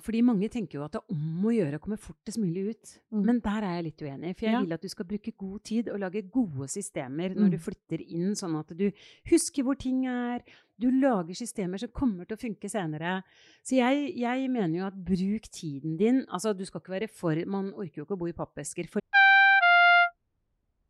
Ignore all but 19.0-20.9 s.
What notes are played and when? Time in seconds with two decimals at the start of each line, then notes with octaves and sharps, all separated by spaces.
19.14 G5
19.61 F5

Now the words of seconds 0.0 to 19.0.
Fordi mange tenker jo at det er om å gjøre å komme fortest mulig ut. Mm. Men der er jeg litt uenig. For jeg Ja. vil at du skal bruke god tid og lage gode systemer når Mm. du flytter inn, sånn at du husker hvor ting er. Du lager systemer som kommer til å funke senere. Så jeg, jeg mener jo at bruk tiden din. Altså, du skal ikke være for Man orker jo ikke å bo i pappesker for